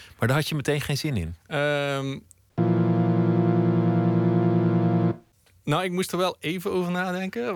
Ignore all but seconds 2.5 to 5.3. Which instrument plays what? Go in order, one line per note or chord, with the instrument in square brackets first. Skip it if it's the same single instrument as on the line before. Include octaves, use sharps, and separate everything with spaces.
[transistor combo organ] A#2 E3 F3